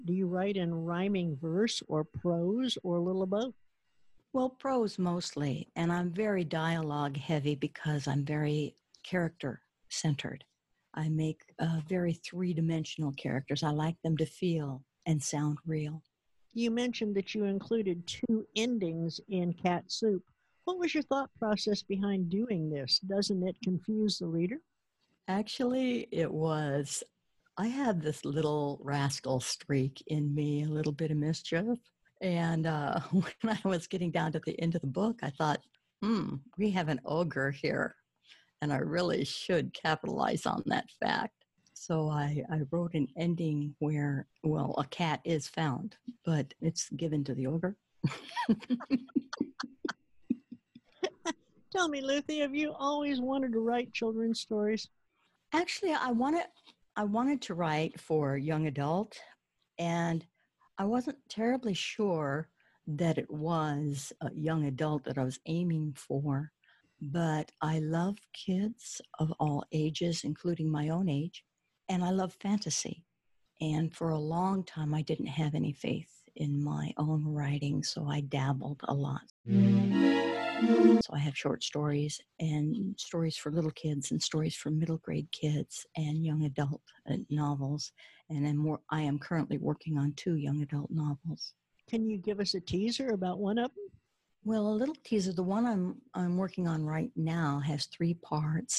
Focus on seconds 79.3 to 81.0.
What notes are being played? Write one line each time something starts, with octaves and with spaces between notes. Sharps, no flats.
A#2 G3
C#4 E4 A#4 G#5 A#5 B5
E5 F5 A5
A3 A#3 E4 F4 A#4